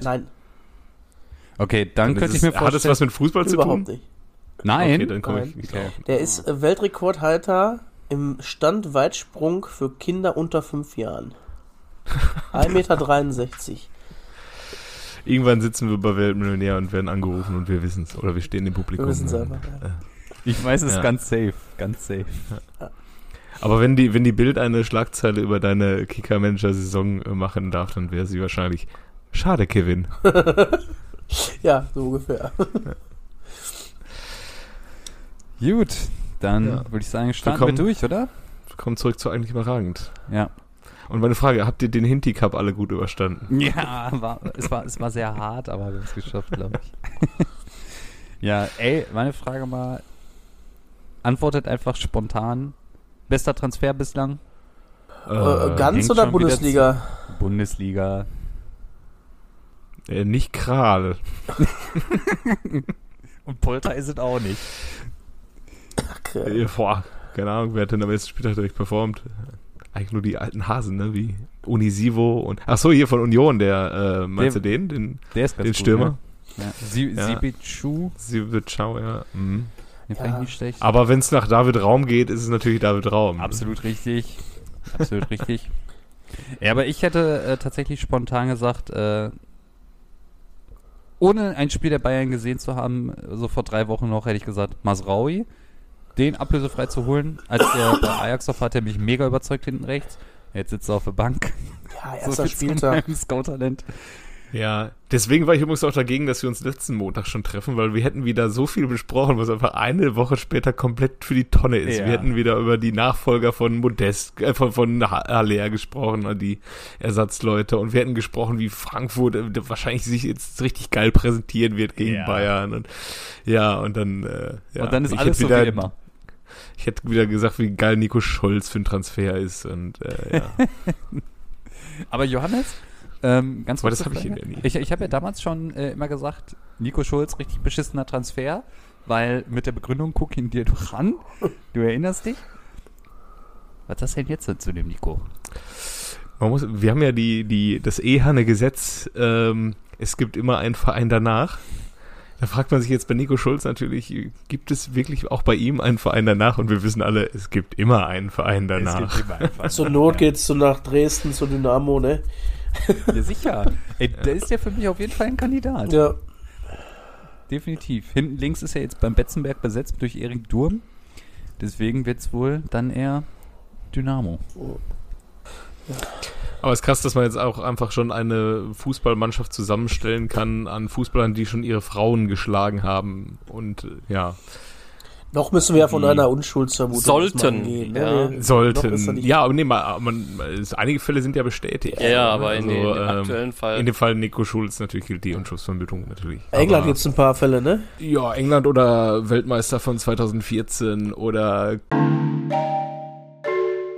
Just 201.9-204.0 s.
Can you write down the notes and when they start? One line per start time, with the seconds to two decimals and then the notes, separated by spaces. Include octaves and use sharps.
201.91 D3 D#3 A3 C4 D4 E4
202.50 D5 D#5 G5 A#5
203.44 F#4 A4 D5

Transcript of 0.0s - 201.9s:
Nein, Okay, dann könnte ich mir Hat das vorstellen. was mit Fußball zu überhaupt tun? nicht. Nein. Okay, dann komme ich nicht Okay. drauf. Der ist Weltrekordhalter im Standweitsprung für Kinder unter 5 Jahren. 1,63 Meter. Irgendwann sitzen wir bei Weltmillionär und werden angerufen und wir wissen es. Oder wir stehen im Publikum. Wir wissen's und, einfach, ja. äh, Ich weiß es Ja. ganz safe, ganz safe. Aber wenn die, wenn die Bild eine Schlagzeile über deine Kicker-Manager-Saison äh, machen darf, dann wäre sie wahrscheinlich Schade, Kevin. Ja, so ungefähr. Gut, dann Ja. würde ich sagen, starten wir Willkommen. durch, oder? Kommen zurück zu eigentlich überragend. Ja. Und meine Frage, habt ihr den Hinti Cup alle gut überstanden? Ja, war, es, war, es war sehr hart, aber wir haben es geschafft, glaube ich. ja, ey, meine Frage mal, antwortet einfach spontan. Bester Transfer bislang? Äh, ganz hängt oder Bundesliga? Bundesliga. Äh, nicht Kral. Und Polter ist es auch nicht. Äh, boah, keine Ahnung, wer hat denn am letzten Spieltag direkt performt? Eigentlich nur die alten Hasen, ne? Wie Unisivo und. Ach so, hier von Union, der, äh, meinst Der- du den? Den, Der ist ganz den gut, Stürmer? Ne? Ja. Sibichu, Sivitschau, ja. Mhm. den Ja. fand ich nicht schlecht. Aber wenn es nach David Raum geht, ist es natürlich David Raum. Absolut richtig. Absolut richtig. Ja, aber ich hätte äh, tatsächlich spontan gesagt, äh, ohne ein Spiel der Bayern gesehen zu haben, so vor drei Wochen noch, hätte ich gesagt, Masraui, den ablösefrei zu holen. Als er bei Ajax auf hat er mich mega überzeugt hinten rechts. Jetzt sitzt er auf der Bank. Ja, So erster zu Spieltag. meinem Scout-Talent. Ja, deswegen war ich übrigens auch dagegen, dass wir uns letzten Montag schon treffen, weil wir hätten wieder so viel besprochen, was einfach eine Woche später komplett für die Tonne ist. Ja. Wir hätten wieder über die Nachfolger von Modest, äh, von, von Ha- Haller gesprochen, die Ersatzleute. Und wir hätten gesprochen, wie Frankfurt äh, wahrscheinlich sich jetzt richtig geil präsentieren wird gegen Ja. Bayern. Und ja, und dann, äh, ja. Und dann ist Ich alles so wieder, wie immer. Ich hätte wieder gesagt, wie geil Nico Scholz für ein Transfer ist. Und äh, ja. Aber Johannes, ähm, ganz Aber kurze das hab ich nie. Ich, ich habe ja damals schon äh, immer gesagt, Nico Schulz, richtig beschissener Transfer, weil mit der Begründung, guck ihn dir doch an, du erinnerst dich. Was ist denn jetzt denn zu dem Nico? Man muss, wir haben ja die, die, das Ehanne-Gesetz, ähm, es gibt immer einen Verein danach. Da fragt man sich jetzt bei Nico Schulz natürlich, gibt es wirklich auch bei ihm einen Verein danach? Und wir wissen alle, es gibt immer einen Verein danach. immer einfach. Zur Not geht's so nach Dresden, zu Dynamo, ne? Ja, sicher. Ey, der ist ja für mich auf jeden Fall ein Kandidat. Ja. Definitiv. Hinten links ist er jetzt beim Betzenberg besetzt durch Erik Durm. Deswegen wird es wohl dann eher Dynamo. Aber es ist krass, dass man jetzt auch einfach schon eine Fußballmannschaft zusammenstellen kann an Fußballern, die schon ihre Frauen geschlagen haben. Und äh, ja, Noch müssen wir ja von einer Unschuldsvermutung Sollten, ausgehen, ja. Ne? Sollten. Ja, aber nee, mal, man, es, einige Fälle sind ja bestätigt. Ja, ja, aber in, Also, den, im ähm, aktuellen Fall. In dem Fall Nico Schulz natürlich gilt die Unschuldsvermutung natürlich. England Aber- gibt's ein paar Fälle, ne? Ja, England oder Weltmeister von 2014 oder